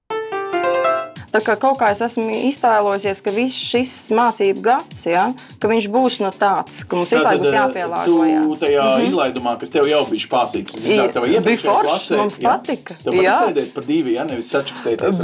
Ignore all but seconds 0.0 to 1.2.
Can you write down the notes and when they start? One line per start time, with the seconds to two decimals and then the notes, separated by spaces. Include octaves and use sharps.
0.10 A4
0.32 G4
0.53 F4
0.63 C5
0.74 C5
0.84 E5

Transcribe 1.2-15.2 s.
Tā kā kaut kā es esmu iztēlojusies, ka viss šis mācību gads, ja, ka viņš būs no tāds, ka mums visu laiku būs uh, jāpielāgojas. Tu tajā mm -hmm. izlaidumā, kas tev jau bija spāsīgs, bija foršs, mums jā. patika. Tev jā, sēdēt par divi, ja nevis sačakstēties.